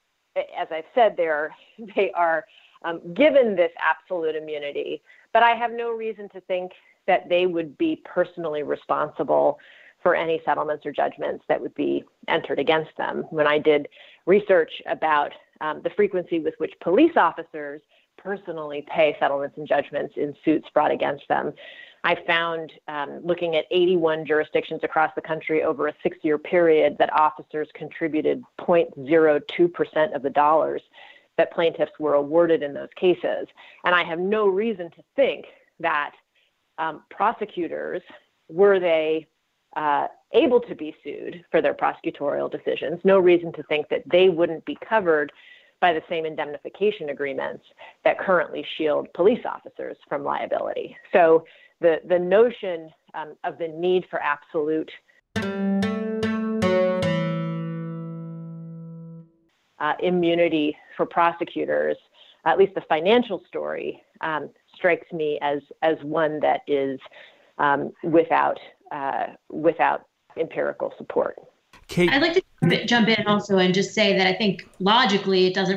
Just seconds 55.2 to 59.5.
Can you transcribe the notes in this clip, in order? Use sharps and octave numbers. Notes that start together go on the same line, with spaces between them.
A3
G3
A3
A3
F#3
E3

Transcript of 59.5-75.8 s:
uh, immunity for prosecutors, at least the financial story, um, strikes me as, as one that is um, without, uh, without empirical support. Kate. I'd like to jump in also and just say that I think logically it doesn't